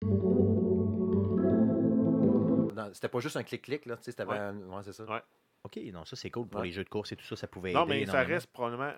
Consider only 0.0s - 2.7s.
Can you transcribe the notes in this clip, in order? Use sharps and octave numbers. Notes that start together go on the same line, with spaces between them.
G2 A3
G3
F#3 A3
G3 B3
G2 A3
F#3
G2
F#3
G2 G3
A3
F#3
C4 E4
A2 A3 C4
E3
A2
E3
A2 G3 B3
A3
E3
A3 C4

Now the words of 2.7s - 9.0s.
dans- C'était pas juste un clic-clic, là. Tu sais, c'était Ouais. un- ouais, c'est ça. Ouais. OK, non, ça, c'est cool pour Ouais. les jeux de course et tout ça, ça pouvait Non, aider mais ça reste probablement